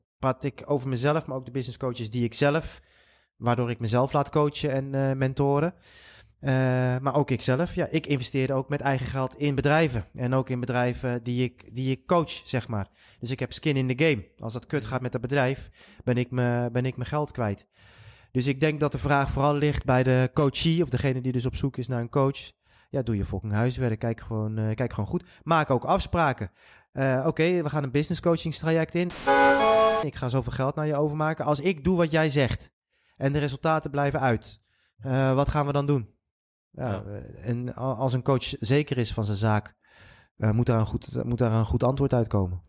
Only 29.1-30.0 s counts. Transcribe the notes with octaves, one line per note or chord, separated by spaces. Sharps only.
C#4 G#4 B4
A3 G#5 C#6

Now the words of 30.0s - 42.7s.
Ik ga zoveel geld naar je overmaken. Als ik doe wat jij zegt en de resultaten blijven uit, eh, wat gaan we dan doen? Ja, Ja. eh, En als een coach zeker is van zijn zaak, eh, moet, daar een goed, moet daar een goed antwoord uitkomen.